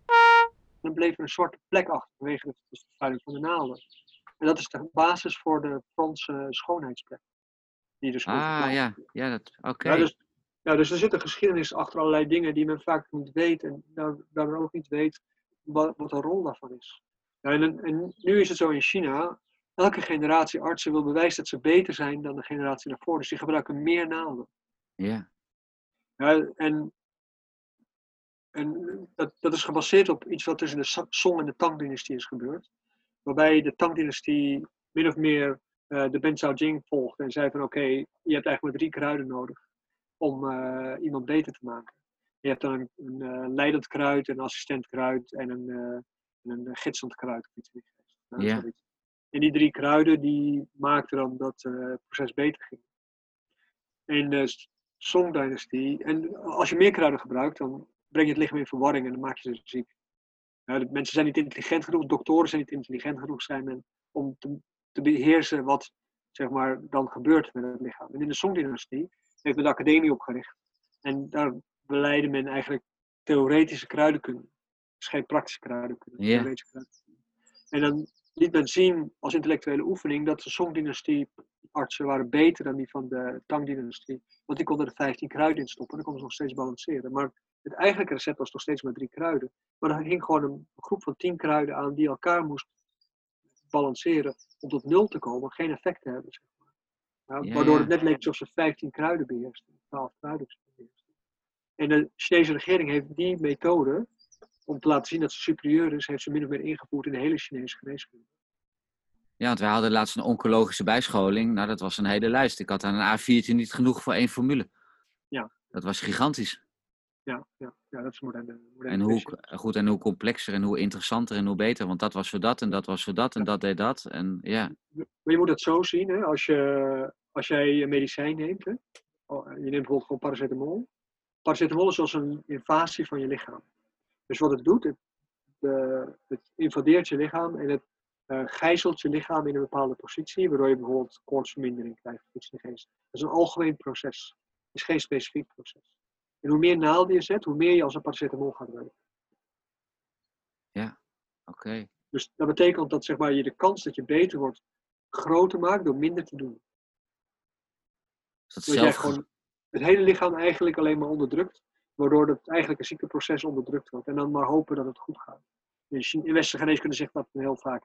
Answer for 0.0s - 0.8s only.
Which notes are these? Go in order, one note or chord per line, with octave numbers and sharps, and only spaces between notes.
A#4